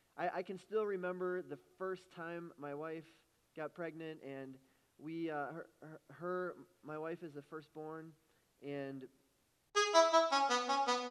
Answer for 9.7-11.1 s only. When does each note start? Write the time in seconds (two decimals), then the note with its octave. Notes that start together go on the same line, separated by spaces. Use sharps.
9.76 G#4
9.94 E4
10.13 E4
10.32 C#4
10.50 B3
10.69 C#4
10.88 B3